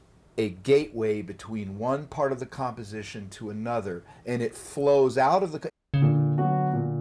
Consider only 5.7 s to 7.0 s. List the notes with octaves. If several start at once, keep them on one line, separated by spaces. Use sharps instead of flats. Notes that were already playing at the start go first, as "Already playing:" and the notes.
C#3
A#2 D3
F#3 B3 F#4
A#2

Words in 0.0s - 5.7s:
a gateway between one part of the composition to another, and it flows out of the.